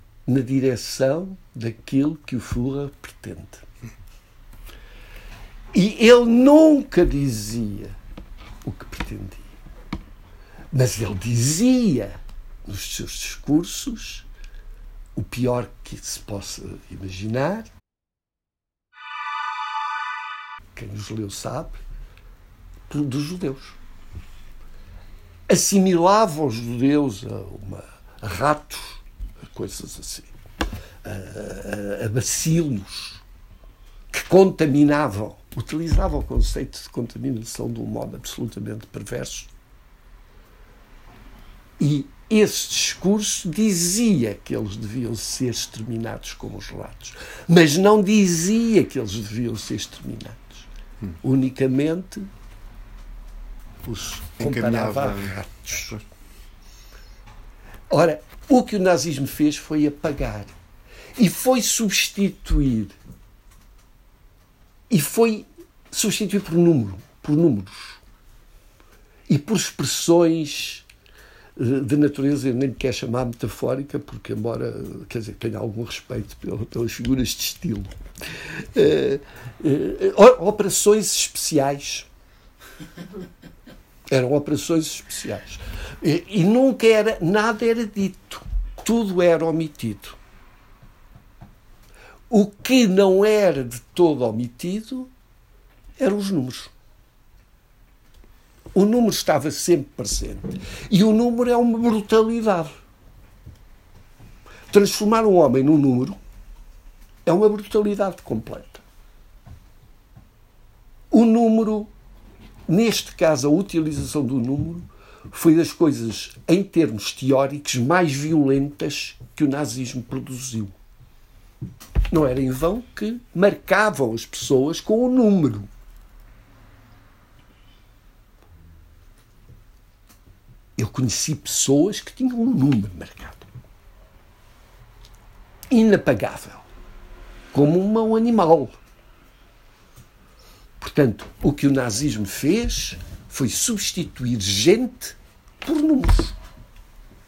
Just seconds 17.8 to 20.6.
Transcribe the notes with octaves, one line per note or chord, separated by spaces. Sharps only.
A5 B5 D6 D#6 F#6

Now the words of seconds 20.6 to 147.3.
quem os leu sabe, dos judeus. Assimilava os judeus a, uma, a ratos, a coisas assim, a, a, a bacilos que contaminavam. Utilizava o conceito de contaminação de um modo absolutamente perverso. E esse discurso dizia que eles deviam ser exterminados como os ratos, mas não dizia que eles deviam ser exterminados. Unicamente os comparava a ratos. Ora, o que o nazismo fez foi apagar e foi substituir e foi substituir por número, por números e por expressões de natureza, eu nem lhe quero chamar metafórica, porque, embora, quer dizer, tenha algum respeito pela- pelas figuras de estilo, Eh, eh, operações especiais. Eram operações especiais. E, e nunca era, nada era dito. Tudo era omitido. O que não era de todo omitido eram os números. O número estava sempre presente. E o número é uma brutalidade. Transformar um homem num número é uma brutalidade completa. O número, neste caso, a utilização do número, foi das coisas, em termos teóricos, mais violentas que o nazismo produziu. Não era em vão que marcavam as pessoas com o número. Eu conheci pessoas que tinham um número marcado. Inapagável. Como um animal. Portanto, o que o nazismo fez foi substituir gente por números.